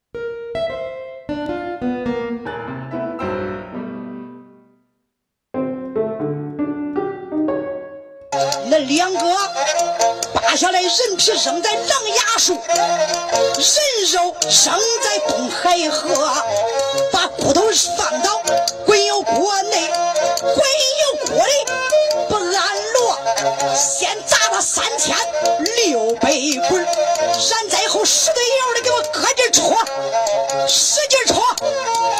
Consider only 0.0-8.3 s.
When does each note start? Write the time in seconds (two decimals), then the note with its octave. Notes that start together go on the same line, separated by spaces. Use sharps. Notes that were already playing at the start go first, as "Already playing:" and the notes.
0.15 A#4
0.55 E5
0.70 C5
1.29 D4
1.49 F4
1.82 B3
2.06 A#3
2.45 D#1 A#4 G#5 F#6 A6
2.68 C3
2.91 A3 B3 E4 E5
3.19 A#1 G2 F#3 C5 G5 E6
3.72 B2 G3 A3
5.54 C4
5.96 A3
6.20 D3
6.59 D4
6.96 G4
7.32 D#4
7.48 C#5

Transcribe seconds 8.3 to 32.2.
恁两个扒下来人皮扔在狼牙树，人肉扔在东海河，把骨头放到滚油锅内，滚油锅里不安落，先砸他三千六百滚，然再后使个油的给我搁劲戳，使劲戳，